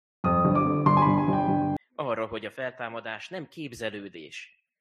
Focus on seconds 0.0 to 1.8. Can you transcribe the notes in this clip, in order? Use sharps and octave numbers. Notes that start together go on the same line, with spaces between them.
F2 D#6
G1
D6
D3
G1 C6
G#5
G1 B5
G#5
G1 G5
G1